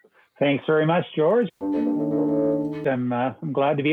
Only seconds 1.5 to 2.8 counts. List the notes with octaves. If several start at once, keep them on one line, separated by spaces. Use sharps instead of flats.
G2 D4
F2
A#3
G2
A2 D#3
A2 D4
A#2
A2 D#3
D#3
A4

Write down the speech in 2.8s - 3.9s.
I'm uh, I'm glad to be